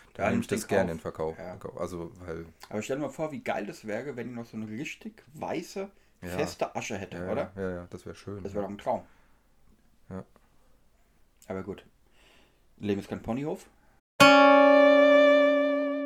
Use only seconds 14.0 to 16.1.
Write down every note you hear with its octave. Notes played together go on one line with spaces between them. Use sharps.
C#4 D5